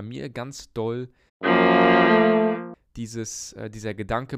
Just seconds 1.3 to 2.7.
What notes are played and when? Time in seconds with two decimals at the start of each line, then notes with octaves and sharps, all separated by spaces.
1.44 F#2 F3 A#3
2.09 A3